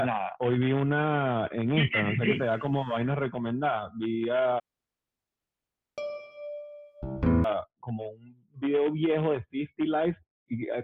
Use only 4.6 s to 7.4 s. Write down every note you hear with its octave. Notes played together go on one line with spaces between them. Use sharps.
D5
C2
E2 A2 B3 C4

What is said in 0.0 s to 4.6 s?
nada. hoy vi una en Instagram, o sea que te da como vainas recomendadas. Vi